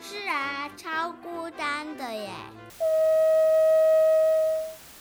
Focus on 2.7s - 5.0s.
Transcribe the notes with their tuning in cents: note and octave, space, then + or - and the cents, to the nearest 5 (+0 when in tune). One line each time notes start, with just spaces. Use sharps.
D#5 +35